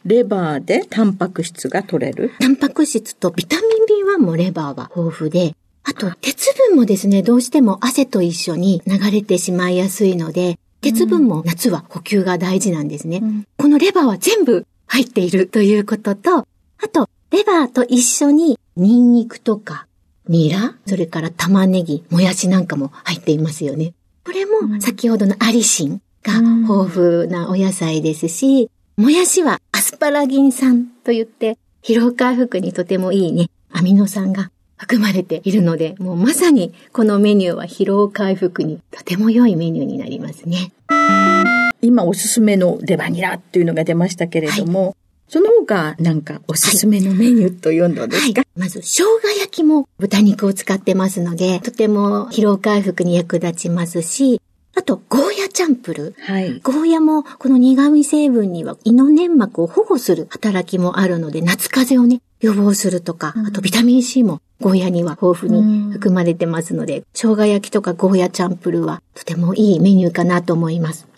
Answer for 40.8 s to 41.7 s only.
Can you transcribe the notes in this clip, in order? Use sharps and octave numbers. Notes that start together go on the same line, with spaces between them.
D4 E5
G3
F4
B3 F5